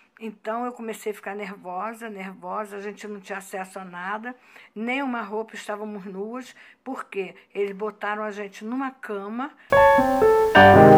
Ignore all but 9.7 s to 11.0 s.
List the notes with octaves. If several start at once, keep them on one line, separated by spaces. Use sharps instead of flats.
C#5 A5
C4
A4
G2 D5 F#5 G6 A6 F7
C3 D#3 G#3 G4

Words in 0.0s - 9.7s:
Então, eu comecei a ficar nervosa, nervosa, a gente não tinha acesso a nada, nem uma roupa, estávamos nuas, porque eles botaram a gente numa cama,